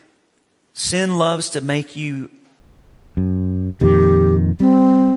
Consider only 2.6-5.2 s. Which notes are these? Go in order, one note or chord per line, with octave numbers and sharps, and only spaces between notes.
F#2
F2 A#2 D#3 G4
G3 C4